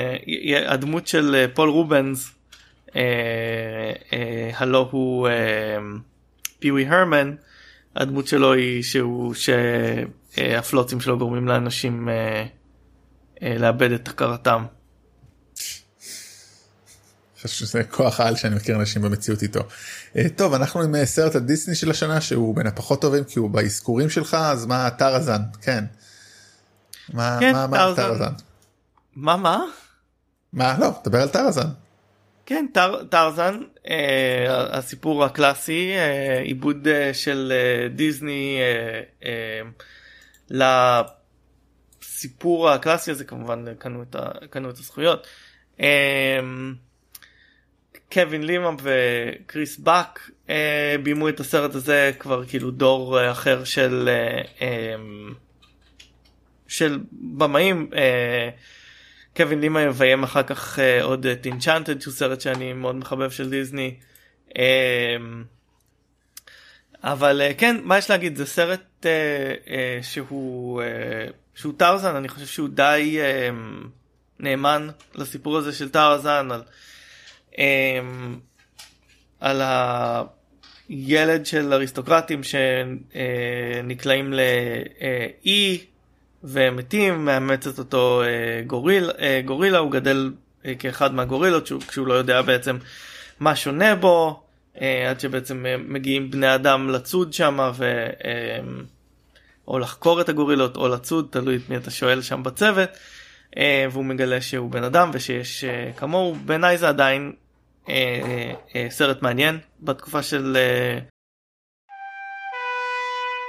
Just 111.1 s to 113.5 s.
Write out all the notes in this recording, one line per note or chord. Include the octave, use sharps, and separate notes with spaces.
G5
B4